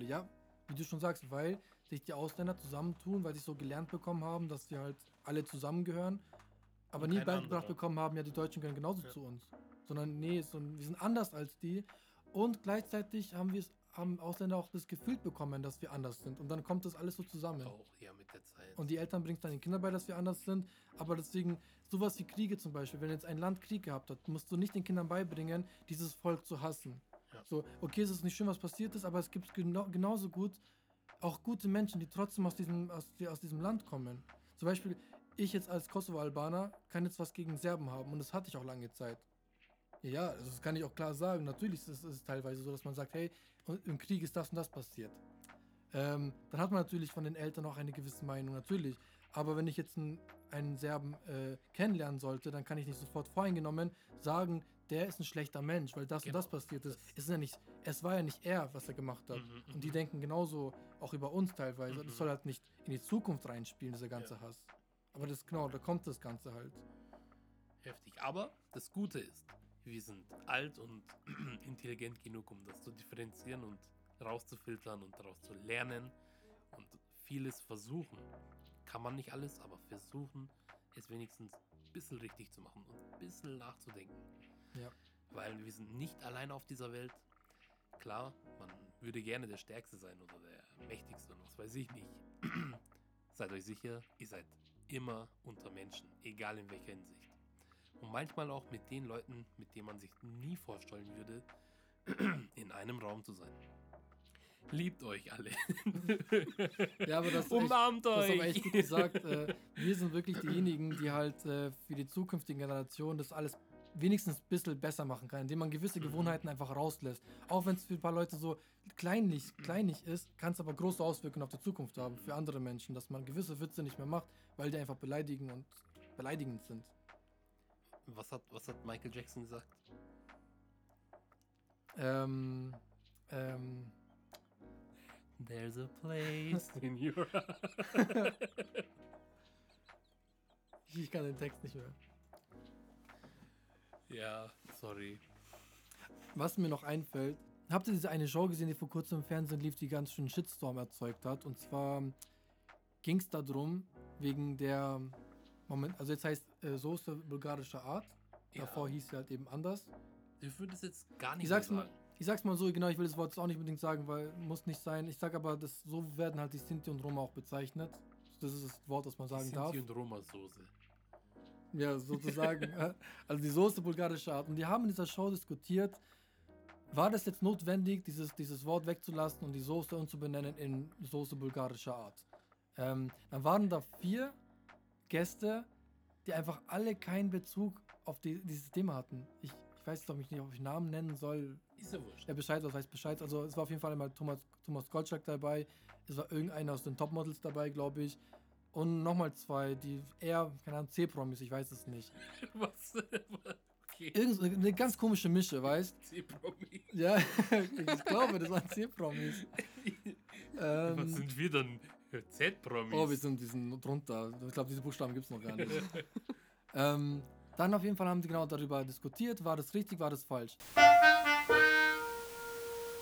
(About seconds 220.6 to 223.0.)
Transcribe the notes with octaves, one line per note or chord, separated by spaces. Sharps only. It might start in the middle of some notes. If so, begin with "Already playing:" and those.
D4 F5
D#4
D4
D#4 A#4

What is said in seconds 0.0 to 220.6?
Ja, wie du schon sagst, weil sich die Ausländer zusammentun, weil sie so gelernt bekommen haben, dass sie halt alle zusammengehören, aber nie beigebracht bekommen haben, ja, die Deutschen gehören genauso Ja. zu uns. Sondern nee, so, wir sind anders als die. Und gleichzeitig haben wir es haben Ausländer auch das Gefühl bekommen, dass wir anders sind. Und dann kommt das alles so zusammen. Auch ja mit der Zeit. Und die Eltern bringen es dann den Kindern bei, dass wir anders sind. Aber deswegen, sowas wie Kriege zum Beispiel, wenn jetzt ein Land Krieg gehabt hat, musst du nicht den Kindern beibringen, dieses Volk zu hassen. Ja. So, okay, es ist nicht schön, was passiert ist, aber es gibt genau, genauso gut auch gute Menschen, die trotzdem aus diesem, aus, die aus diesem Land kommen. Zum Beispiel, ich jetzt als Kosovo-Albaner kann jetzt was gegen Serben haben und das hatte ich auch lange Zeit. Ja, also das kann ich auch klar sagen. Natürlich ist es, ist es teilweise so, dass man sagt, hey, im Krieg ist das und das passiert. Ähm, dann hat man natürlich von den Eltern auch eine gewisse Meinung, natürlich. Aber wenn ich jetzt einen, einen Serben äh, kennenlernen sollte, dann kann ich nicht sofort voreingenommen sagen, der ist ein schlechter Mensch, weil das Genau, und das passiert ist. Es, ist ja nicht, es war ja nicht er, was er gemacht hat. Mhm, Und die mhm. denken genauso auch über uns teilweise. Mhm. Das soll halt nicht in die Zukunft reinspielen, dieser ganze Ja. Hass. Aber das genau, da kommt das Ganze halt. Heftig. Aber das Gute ist, wir sind alt und intelligent genug, um das zu differenzieren und rauszufiltern und daraus zu lernen und vieles versuchen. Kann man nicht alles, aber versuchen, es wenigstens ein bisschen richtig zu machen und ein bisschen nachzudenken. Ja. Weil wir sind nicht allein auf dieser Welt. Klar, man würde gerne der Stärkste sein oder der Mächtigste und was weiß ich nicht. seid euch sicher, ihr seid immer unter Menschen, egal in welcher Hinsicht. Und manchmal auch mit den Leuten, mit denen man sich nie vorstellen würde, in einem Raum zu sein. Liebt euch alle. Ja, aber das ist echt, Umarmt das ist euch. aber echt gut gesagt. Äh, wir sind wirklich diejenigen, die halt äh, für die zukünftigen Generationen das alles wenigstens ein bisschen besser machen kann, indem man gewisse Mhm. Gewohnheiten einfach rauslässt. Auch wenn es für ein paar Leute so kleinlich, kleinlich ist, kann es aber große Auswirkungen auf die Zukunft haben für andere Menschen, dass man gewisse Witze nicht mehr macht, weil die einfach beleidigen und beleidigend sind. Was hat, was hat Michael Jackson gesagt? Ähm, ähm, There's a place in your ich kann den Text nicht mehr. Ja, sorry. Was mir noch einfällt, habt ihr diese eine Show gesehen, die vor kurzem im Fernsehen lief, die ganz schön Shitstorm erzeugt hat? Und zwar ging es darum, wegen der, Moment, also jetzt heißt äh, Soße bulgarischer Art. Davor hieß sie halt eben anders. Ich würde es jetzt gar nicht Ich sag's mal, ich sag's mal so, genau, ich will das Wort jetzt auch nicht unbedingt sagen, weil muss nicht sein. Ich sag aber, das, so werden halt die Sinti und Roma auch bezeichnet. Das ist das Wort, das man sagen darf. Sinti und Roma Soße. Ja, sozusagen. äh, also die Soße bulgarischer Art. Und die haben in dieser Show diskutiert, war das jetzt notwendig, dieses, dieses Wort wegzulassen und die Soße umzubenennen in Soße bulgarischer Art. Ähm, dann waren da vier Gäste, die einfach alle keinen Bezug auf die, dieses Thema hatten. Ich, ich weiß glaube ich nicht, ob ich Namen nennen soll. Ist ja wurscht. Wer Bescheid was weiß Bescheid. Also es war auf jeden Fall einmal Thomas, Thomas Gottschalk dabei. Es war irgendeiner aus den Topmodels dabei, glaube ich. Und nochmal zwei, die eher, keine Ahnung, C-Promis, ich weiß es nicht. Was? Okay. Irgend eine ganz komische Mische, weißt C-Promi. Ja, ich glaube, das waren C-Promis. Was Ähm, sind wir dann? Z-Promis. oh, wir sind, sind drunter. Ich glaube, diese Buchstaben gibt es noch gar nicht. ähm, dann auf jeden Fall haben sie genau darüber diskutiert, war das richtig, war das falsch.